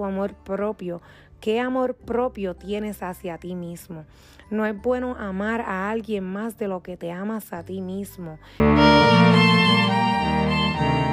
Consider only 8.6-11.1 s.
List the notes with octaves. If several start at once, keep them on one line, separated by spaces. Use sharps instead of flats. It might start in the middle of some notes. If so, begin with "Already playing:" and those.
Already playing: D2 D3 A3
A#4 D5
A#2 F3 A3
A5 C6
A#2 G3 A#3
G5 A#5
D#2 D#3 G3 A#3
A5 C6
D2 C3 D#3 A3 G5 A#5